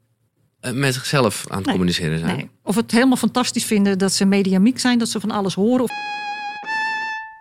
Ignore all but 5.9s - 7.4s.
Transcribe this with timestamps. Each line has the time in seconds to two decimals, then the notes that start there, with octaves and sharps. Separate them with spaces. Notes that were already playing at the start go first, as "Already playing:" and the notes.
Already playing: G#5
6.65 A5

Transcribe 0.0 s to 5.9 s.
met zichzelf aan het Nee. communiceren zijn. Nee. Of het helemaal fantastisch vinden dat ze mediamiek zijn, dat ze van alles horen of